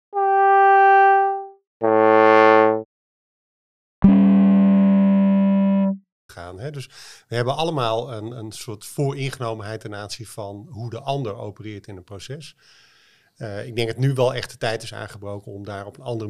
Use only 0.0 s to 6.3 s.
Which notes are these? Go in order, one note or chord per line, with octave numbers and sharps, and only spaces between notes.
G4
A2
G3 C#4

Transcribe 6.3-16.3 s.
gaan. Hè? Dus we hebben allemaal een, een soort vooringenomenheid ten aanzien van hoe de ander opereert in een proces. Uh, ik denk dat nu wel echt de tijd is aangebroken om daar op een andere